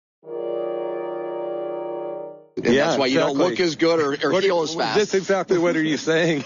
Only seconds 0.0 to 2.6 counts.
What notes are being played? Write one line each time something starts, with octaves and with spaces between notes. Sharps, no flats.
D#3 F#3 F4 G#4 A#4 D5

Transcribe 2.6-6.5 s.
And yeah, that's why exactly. you don't look as good or, or heal as fast. That's exactly what are you saying?